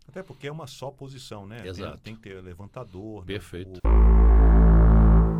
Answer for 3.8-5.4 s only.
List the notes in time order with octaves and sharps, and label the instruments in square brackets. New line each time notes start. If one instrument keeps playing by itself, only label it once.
[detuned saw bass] A1